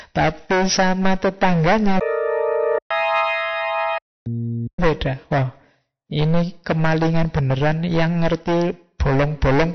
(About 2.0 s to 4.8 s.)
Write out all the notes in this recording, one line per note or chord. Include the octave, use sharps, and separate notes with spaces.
A4 A#4 D5 D#5
E5 G#5 A#5 C6 D#6
A#2